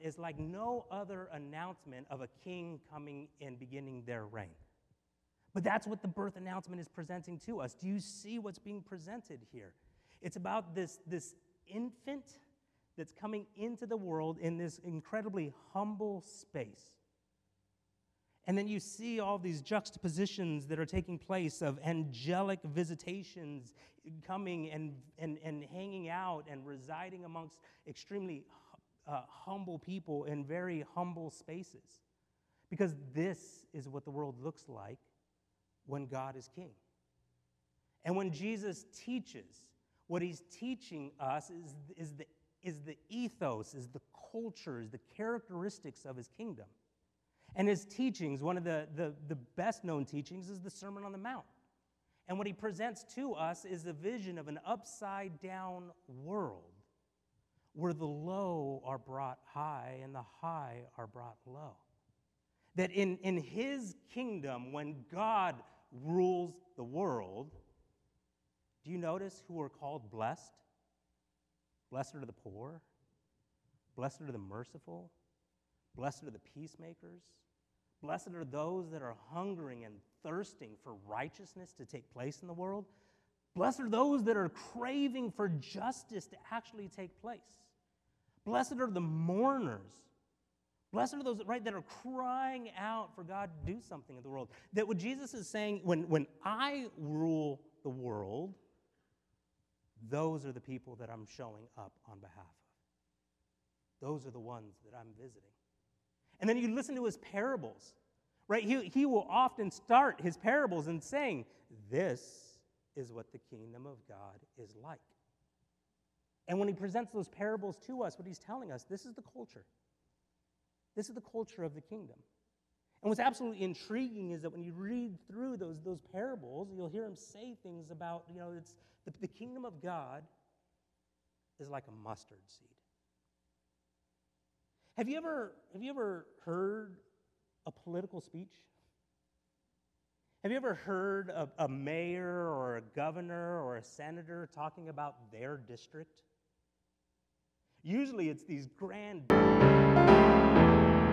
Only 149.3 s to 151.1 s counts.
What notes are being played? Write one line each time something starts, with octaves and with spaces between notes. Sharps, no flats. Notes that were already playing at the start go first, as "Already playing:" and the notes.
Already playing: A1 G2 E3 G3 A4
C#2 C#3 G3
F4
C#2 C#3 F3 A3 G4
E1 E2 E3 A3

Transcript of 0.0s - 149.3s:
is like no other announcement of a king coming and beginning their reign. But that's what the birth announcement is presenting to us. Do you see what's being presented here? It's about this, this infant that's coming into the world in this incredibly humble space. And then you see all these juxtapositions that are taking place of angelic visitations coming and, and, and hanging out and residing amongst extremely uh, humble people in very humble spaces. Because this is what the world looks like when God is king. And when Jesus teaches, what he's teaching us is, is, the, is the ethos, is the culture, is the characteristics of his kingdom. And his teachings, one of the, the, the best known teachings, is the Sermon on the Mount. And what he presents to us is a vision of an upside down world where the low are brought high and the high are brought low. That in, in his kingdom, when God rules the world, do you notice who are called blessed? Blessed are the poor, blessed are the merciful, Blessed are the peacemakers. Blessed are those that are hungering and thirsting for righteousness to take place in the world. Blessed are those that are craving for justice to actually take place. Blessed are the mourners. Blessed are those right that are crying out for God to do something in the world. That what Jesus is saying, when, when I rule the world, those are the people that I'm showing up on behalf of. Those are the ones that I'm visiting. And then you listen to his parables, right? He, he will often start his parables in saying, This is what the kingdom of God is like. And when he presents those parables to us, what he's telling us, this is the culture. This is the culture of the kingdom. And what's absolutely intriguing is that when you read through those, those parables, you'll hear him say things about, you know, it's the, the kingdom of God is like a mustard seed. Have you ever, have you ever heard a political speech? Have you ever heard a, a mayor or a governor or a senator talking about their district? Usually it's these grand